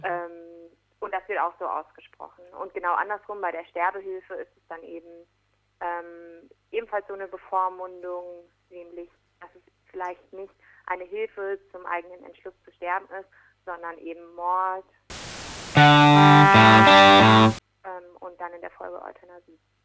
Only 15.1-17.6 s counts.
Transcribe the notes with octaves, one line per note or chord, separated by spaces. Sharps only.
D3 F#5
G3
A2
D4 G4
A2